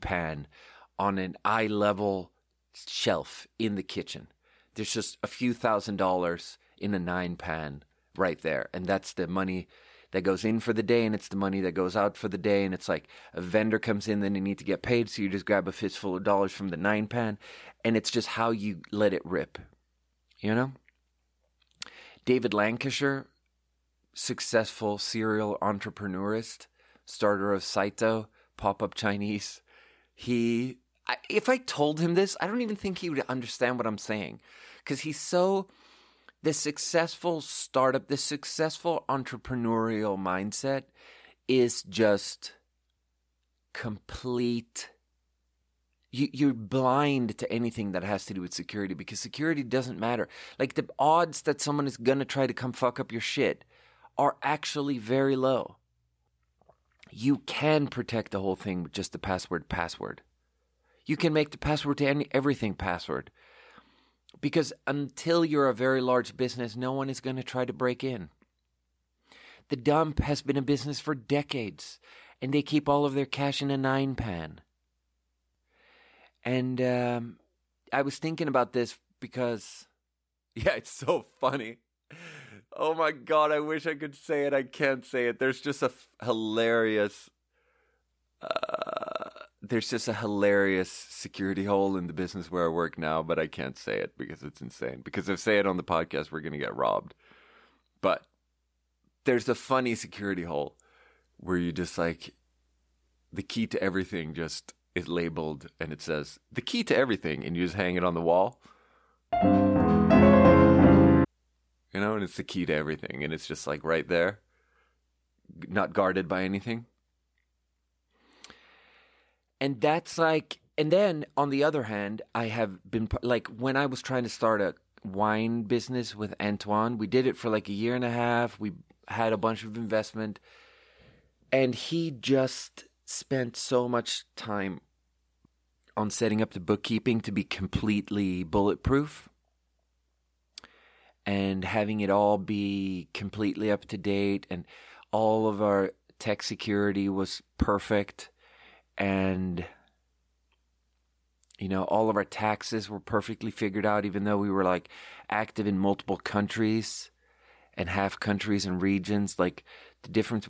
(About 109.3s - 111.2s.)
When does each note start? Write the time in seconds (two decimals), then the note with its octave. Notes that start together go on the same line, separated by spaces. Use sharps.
109.33 F5
109.41 G2 G3 C4 E5
109.76 E2 E3 G#3
110.10 F2 C3 F3 G#3 E5
110.22 C#5
110.33 C5
110.45 F2 C#3 E3 G#3 C5
110.79 F2 C#3 E3 G3 C4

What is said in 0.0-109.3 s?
pan on an eye level shelf in the kitchen. There's just a few thousand dollars in a nine pan right there. And that's the money that goes in for the day and it's the money that goes out for the day. And it's like a vendor comes in, then you need to get paid. So you just grab a fistful of dollars from the nine pan and it's just how you let it rip. You know? David Lancashire, successful serial entrepreneurist, starter of Saito, pop up Chinese. He, I, if I told him this, I don't even think he would understand what I'm saying because he's so the successful startup, the successful entrepreneurial mindset is just complete. You, are blind to anything that has to do with security because security doesn't matter. Like the odds that someone is gonna try to come fuck up your shit are actually very low. You can protect the whole thing with just the password password. You can make the password to any, everything password. Because until you're a very large business, no one is going to try to break in. The dump has been a business for decades, and they keep all of their cash in a nine pan. And um, I was thinking about this because, yeah, it's so funny. Oh my god, I wish I could say it. I can't say it. There's just a f- hilarious. Uh, there's just a hilarious security hole in the business where I work now, but I can't say it because it's insane. Because if I say it on the podcast, we're going to get robbed. But there's a funny security hole where you just like the key to everything just is labeled and it says the key to everything and you just hang it on the wall.